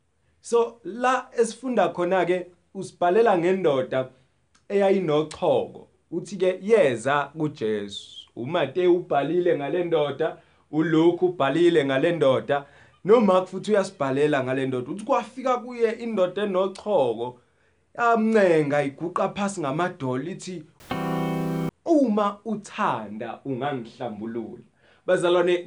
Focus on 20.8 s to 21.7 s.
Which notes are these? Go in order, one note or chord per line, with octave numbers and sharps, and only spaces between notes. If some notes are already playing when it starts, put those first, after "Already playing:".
E3 G3 C4 F#4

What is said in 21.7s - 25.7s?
uma uthanda ungangihlambulula. Bazalwane